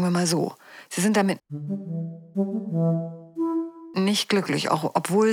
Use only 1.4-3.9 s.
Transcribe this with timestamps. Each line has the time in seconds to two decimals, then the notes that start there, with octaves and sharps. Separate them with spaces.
1.50 D3
1.67 G3
1.84 E3
2.35 G3
2.51 A3
2.69 E3
3.37 E4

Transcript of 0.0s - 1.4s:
wir mal so. Sie sind damit